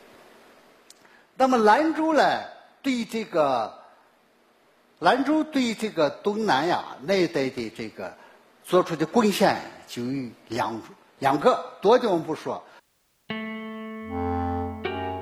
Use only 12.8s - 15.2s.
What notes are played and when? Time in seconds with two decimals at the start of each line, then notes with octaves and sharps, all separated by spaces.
13.30 A3
14.03 F2
14.85 F#2 F#4 G4 A#4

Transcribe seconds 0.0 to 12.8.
那么兰州呢，对这个兰州对这个东南亚那一带的这个做出的贡献就有两两个，多的我们不说。